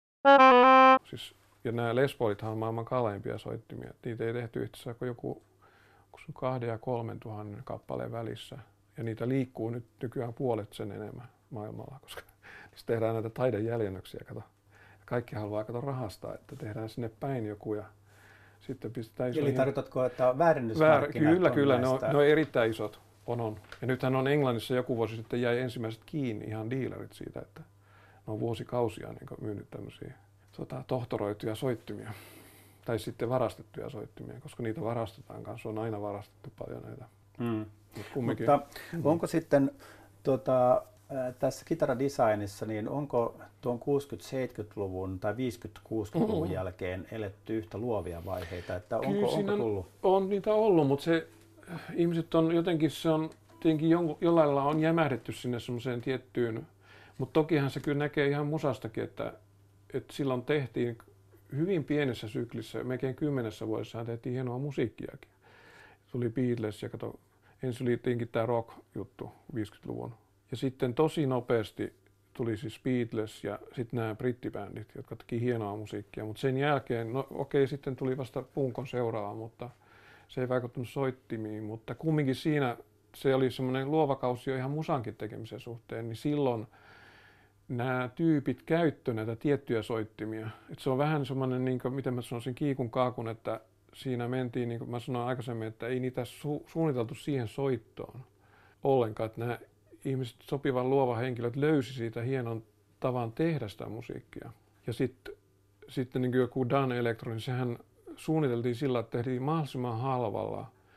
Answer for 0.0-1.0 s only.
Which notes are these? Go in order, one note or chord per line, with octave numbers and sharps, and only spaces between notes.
C#4
C4
B3
C4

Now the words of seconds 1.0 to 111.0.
Siis, ja nämä Les Paulithan on maailman kalleimpia soittimia. Niitä ei tehty asiassa kuin joku kahden ja kolmen tuhannen kappaleen välissä. Ja niitä liikkuu nyt nykyään puolet sen enemmän maailmalla, koska niistä tehdään näitä taidejäljennöksiä. Kato. Kaikki haluaa kato rahastaa, että tehdään sinne päin joku ja sitten pistetään Eli tarkoitatko, että väärennysmarkkinat Väär, Kyllä, kyllä. Ne on, ne on erittäin isot. On, on. Ja nythän on Englannissa joku vuosi sitten jäi ensimmäiset kiinni ihan dealerit siitä, että ne on vuosikausia niin myynyt tämmöisiä tota, tohtoroituja soittimia. Tai sitten varastettuja soittimia, koska niitä varastetaan kanssa. On aina varastettu paljon näitä. Mm. Mut Mutta onko sitten tuota, tässä kitaradesignissa, niin onko tuon 60-70-luvun tai 50-60-luvun mm-hmm. jälkeen eletty yhtä luovia vaiheita? Että onko, onko tullut? On niitä ollut, mutta se, ihmiset on jotenkin, se on tietenkin jollain lailla on jämähdetty sinne semmoiseen tiettyyn mutta tokihan se kyllä näkee ihan musastakin, että, että silloin tehtiin hyvin pienessä syklissä, melkein kymmenessä vuodessa tehtiin hienoa musiikkiakin. Tuli Beatles ja kato, ensin oli tietenkin tämä rock-juttu 50-luvun. Ja sitten tosi nopeasti tuli siis Beatles ja sitten nämä brittibändit, jotka teki hienoa musiikkia. Mutta sen jälkeen, no okei, okay, sitten tuli vasta punkon seuraava, mutta se ei vaikuttanut soittimiin. Mutta kumminkin siinä se oli semmoinen luova kausi jo ihan musankin tekemisen suhteen, niin silloin– nämä tyypit käyttö näitä tiettyjä soittimia. Et se on vähän semmoinen, niin miten mä sanoisin, kiikun kaakun, että siinä mentiin, niin kuin mä sanoin aikaisemmin, että ei niitä su- suunniteltu siihen soittoon ollenkaan, että nämä ihmiset, sopivan luova henkilöt löysi siitä hienon tavan tehdä sitä musiikkia. Ja sitten sitten niin joku Dan Electron, niin sehän suunniteltiin sillä, että tehtiin mahdollisimman halvalla